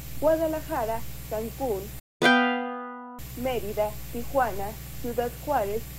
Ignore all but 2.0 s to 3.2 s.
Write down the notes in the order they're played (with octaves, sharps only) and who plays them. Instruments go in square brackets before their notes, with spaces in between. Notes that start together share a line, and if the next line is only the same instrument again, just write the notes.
[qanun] B3 B4 F5 G5